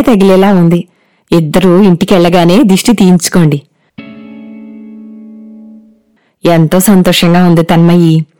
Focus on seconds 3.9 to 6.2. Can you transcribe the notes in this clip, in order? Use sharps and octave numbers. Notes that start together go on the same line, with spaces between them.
A3 C#4 D4 G#4 C#5 E5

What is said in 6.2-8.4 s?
ఎంతో సంతోషంగా ఉంది తన్మయి.